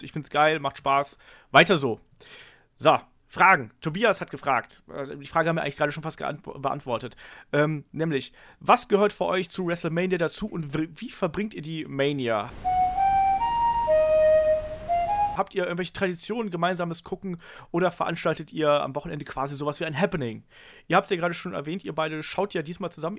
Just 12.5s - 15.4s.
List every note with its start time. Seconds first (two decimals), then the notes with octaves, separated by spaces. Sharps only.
12.65 F#5
12.96 G5
13.40 A#5
13.88 D#5
14.89 F5
15.08 G#5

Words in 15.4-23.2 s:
Habt ihr irgendwelche Traditionen, gemeinsames Gucken oder veranstaltet ihr am Wochenende quasi sowas wie ein Happening? Ihr habt es ja gerade schon erwähnt, ihr beide schaut ja diesmal zusammen.